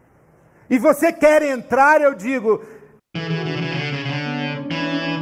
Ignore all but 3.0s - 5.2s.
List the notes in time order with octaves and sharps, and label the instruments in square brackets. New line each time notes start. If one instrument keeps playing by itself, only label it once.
[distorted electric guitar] E3 [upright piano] A4
[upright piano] G#4
[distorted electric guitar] E3
[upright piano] F#4
[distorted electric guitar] E3 [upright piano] D4
[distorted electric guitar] D3
E3
C#3
D3
C#3
C#3
[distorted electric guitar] D3 [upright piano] C#4
[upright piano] B3
C#4
D4
C#4
D4
[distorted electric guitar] E3 [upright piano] C#4
[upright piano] D4
C#4
D4
C#4
D4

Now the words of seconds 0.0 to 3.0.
e você quer entrar, eu digo,